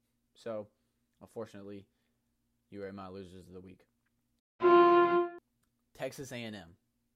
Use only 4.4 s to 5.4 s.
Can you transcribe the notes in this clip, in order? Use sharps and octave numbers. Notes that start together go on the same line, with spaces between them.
F4